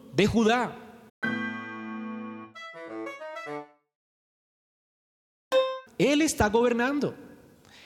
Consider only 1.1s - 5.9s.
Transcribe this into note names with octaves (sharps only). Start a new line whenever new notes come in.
A2 B3 G6 B6
E5
E3
A2
C#5
D#4
E5
D3
C5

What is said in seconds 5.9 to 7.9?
Él está gobernando.